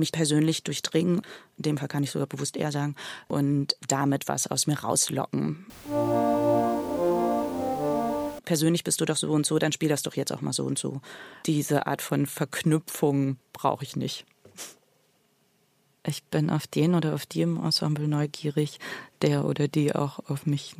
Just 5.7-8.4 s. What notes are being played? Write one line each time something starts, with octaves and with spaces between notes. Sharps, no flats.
A#2 D4
A#3
A#2
A#3
F4
F2 D4
F3 D4
F4
A#3 F4
D4
F2
G2 C4
D3
D4
A#3
D4
G2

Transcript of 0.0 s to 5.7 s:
mich persönlich durchdringen. In dem Fall kann ich sogar bewusst eher sagen. Und damit was aus mir rauslocken.